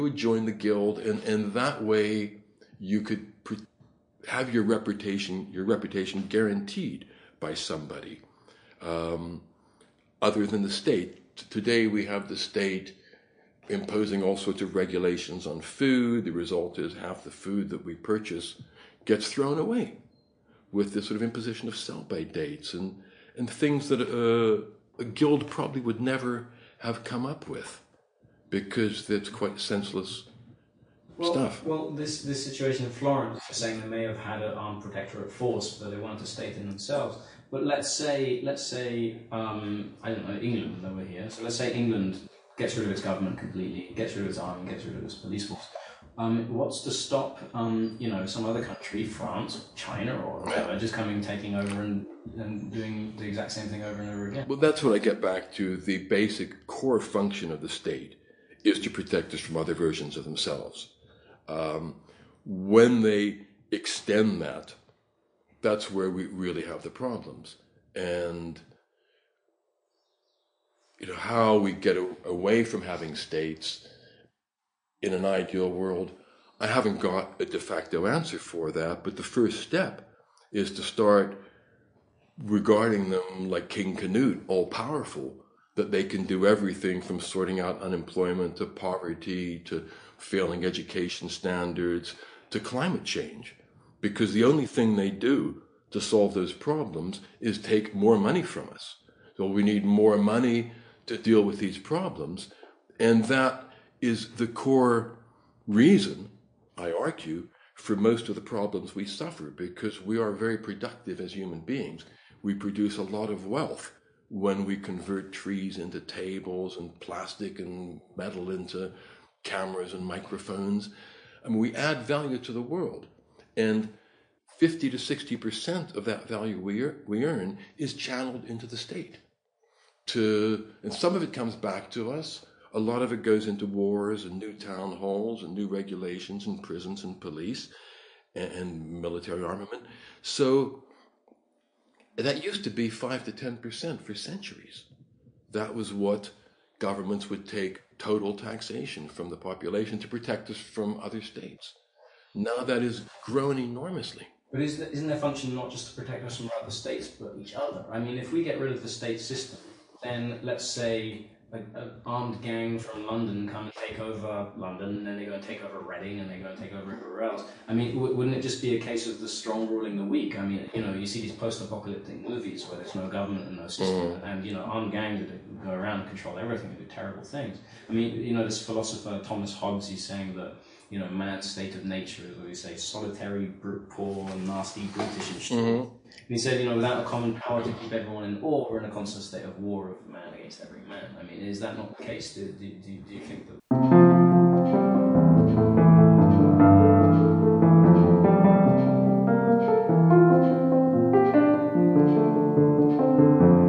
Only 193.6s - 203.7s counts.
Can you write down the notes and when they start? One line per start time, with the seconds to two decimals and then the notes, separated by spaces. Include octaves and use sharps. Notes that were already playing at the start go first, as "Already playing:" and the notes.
193.71 C3
193.91 F3
194.11 F3
194.32 F3
194.53 C4
194.73 G3
194.95 C4
195.15 E2
195.36 A2
195.57 A2
195.77 E3
195.98 A2
196.18 G2
196.39 D3
196.59 G2
196.80 A3
197.01 E3
197.20 A3
197.42 A3
197.62 E3
197.83 F2
198.04 F2
198.24 G3
198.44 G3
198.65 C3
198.87 G3
199.07 G3
199.27 A#3
199.47 A#3
199.68 A4
199.89 E3
200.10 F4
200.30 C4
200.51 C4
200.72 C4
200.93 A#2
201.13 G4
201.34 D4
201.54 D4
201.75 F3
201.95 D3
202.16 A3
202.36 D3
202.57 D3
202.78 D3
202.99 C4
203.18 D3
203.40 F2